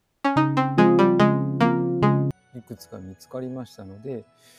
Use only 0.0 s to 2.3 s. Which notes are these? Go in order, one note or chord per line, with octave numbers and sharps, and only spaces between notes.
C#4
C#3 D#4
C4
F3 G#3 C4 F4
G3
C#3 G#3
F3 A#3 C4 F4
C#3 G#3